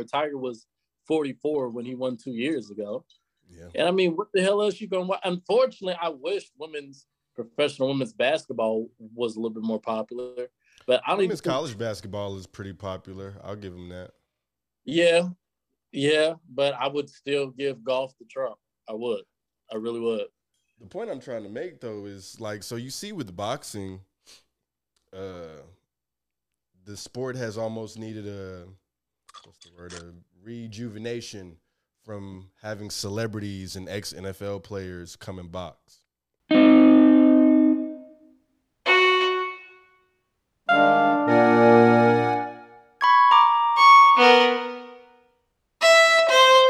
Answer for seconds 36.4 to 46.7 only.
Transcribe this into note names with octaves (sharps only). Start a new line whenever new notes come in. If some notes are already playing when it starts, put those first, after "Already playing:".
C4 D#4
F#4
D#3 G3 G#3 D4 F5
A#2 A#4 D5 F#5 G#5
B5 C#6 G#6
A#5 D6
C#6
B3 A#4
E5
C5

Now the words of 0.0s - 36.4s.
Tiger was 44 when he won two years ago. Yeah. And I mean, what the hell else you gonna watch? Unfortunately, I wish women's professional women's basketball was a little bit more popular. But I don't even Women's think- college basketball is pretty popular. I'll give them that. Yeah, yeah, but I would still give golf the trump. I would. I really would. The point I'm trying to make though is like so you see with boxing, uh the sport has almost needed a what's the word a rejuvenation from having celebrities and ex NFL players come and box.